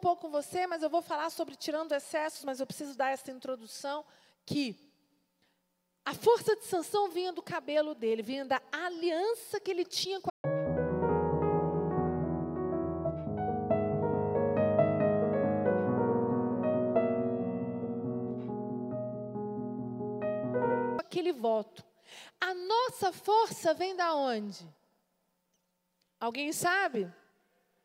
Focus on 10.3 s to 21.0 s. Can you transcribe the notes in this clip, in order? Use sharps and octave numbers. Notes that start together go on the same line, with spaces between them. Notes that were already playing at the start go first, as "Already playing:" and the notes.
D#3 C#5
E2
B4
F#3
A#4
E2 G#4
D#3
G#4
E2
F#3 G#4
F#4
E2
F#4
D#3
E4
E2
F#4
F#3
E4
E2
D#3 E5
G#2
F#5
A#3
G#2 E5
D#3
A#4
G#2
A#3 C#5
G#2 D#5
D#3 E5
G#2 D#5
A#3
C#5
G#2
F#3 B4
B2
A#4
A#3
B2
F#3
D#5
B2
A#3 E5
B2
F#3
B2
A#3
B2
G#3
G#3
B2
B2 D#5
G#3
G#3
B2
B2
G#3
G#3 D#5
B2
B4
B2 A#4
B4